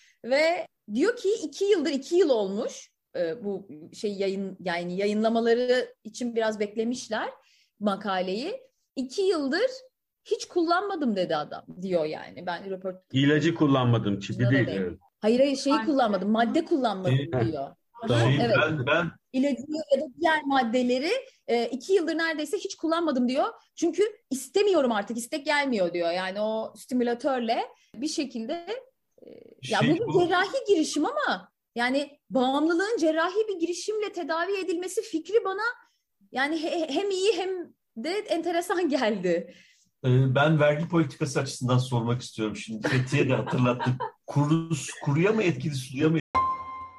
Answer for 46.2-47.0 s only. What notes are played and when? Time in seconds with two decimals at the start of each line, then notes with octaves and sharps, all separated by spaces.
46.35 C6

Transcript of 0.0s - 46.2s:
ve diyor ki iki yıldır iki yıl olmuş e, bu şey yayın yani yayınlamaları için biraz beklemişler makaleyi. İki yıldır hiç kullanmadım dedi adam diyor yani. Ben röport İlacı kullanmadım çipi değil. Evet. Hayır hayır şeyi kullanmadım madde kullanmadım diyor. Şey, evet. Ben, ben ilacı ya da diğer maddeleri e, iki yıldır neredeyse hiç kullanmadım diyor. Çünkü istemiyorum artık istek gelmiyor diyor. Yani o stimülatörle bir şekilde e, şey, ya bu bir cerrahi girişim ama yani bağımlılığın cerrahi bir girişimle tedavi edilmesi fikri bana yani he, hem iyi hem de enteresan geldi. Ee, ben vergi politikası açısından sormak istiyorum şimdi. Fethiye de hatırlattı. Kuru, kuruya mı etkili, suya mı